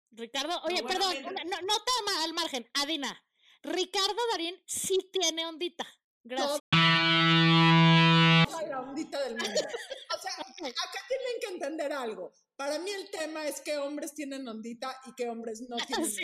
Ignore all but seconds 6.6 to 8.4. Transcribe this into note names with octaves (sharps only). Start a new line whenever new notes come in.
E3